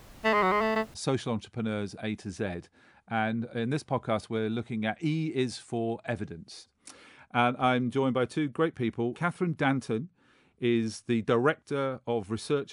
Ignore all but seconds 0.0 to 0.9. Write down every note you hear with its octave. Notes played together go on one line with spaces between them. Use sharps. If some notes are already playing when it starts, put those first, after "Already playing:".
A3
G#3
F#3
G#3
A3
A3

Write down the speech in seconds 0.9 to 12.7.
social entrepreneurs A to Z. And in this podcast, we're looking at E is for evidence. And I'm joined by two great people. Catherine Danton is the Director of Research